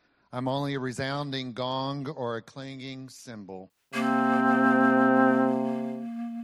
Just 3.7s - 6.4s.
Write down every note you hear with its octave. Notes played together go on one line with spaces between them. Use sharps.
C3 A#3 C4